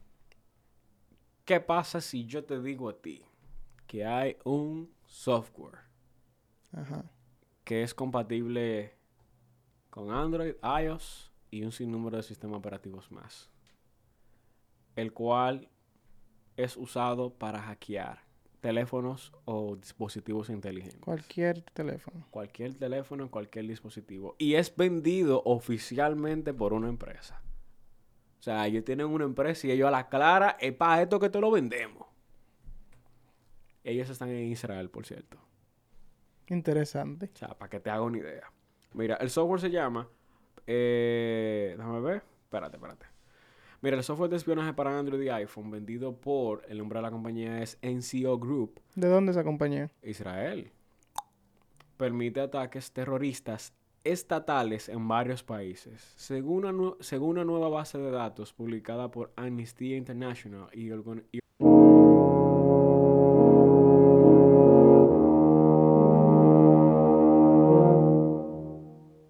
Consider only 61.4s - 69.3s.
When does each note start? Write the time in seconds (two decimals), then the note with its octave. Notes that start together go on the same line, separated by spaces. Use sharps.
61.62 F2 C#3 A#3 D#4
63.34 A#3 D#4
64.20 A#3 D#4
64.63 F3 A#3
65.07 D#2 D#3
65.93 G#3
67.66 F3 A#3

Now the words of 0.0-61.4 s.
¿Qué pasa si yo te digo a ti que hay un software Ajá. que es compatible con Android, iOS y un sinnúmero de sistemas operativos más? El cual es usado para hackear teléfonos o dispositivos inteligentes. Cualquier teléfono. Cualquier teléfono, cualquier dispositivo. Y es vendido oficialmente por una empresa. O sea, ellos tienen una empresa y ellos a la clara, es para esto que te lo vendemos. Ellos están en Israel, por cierto. Interesante. O sea, para que te haga una idea. Mira, el software se llama... Eh, déjame ver. Espérate, espérate. Mira, el software de espionaje para Android y iPhone vendido por... El nombre de la compañía es NCO Group. ¿De dónde esa compañía? Israel permite ataques terroristas estatales en varios países. Según una, según una nueva base de datos publicada por Amnesty International y, organ- y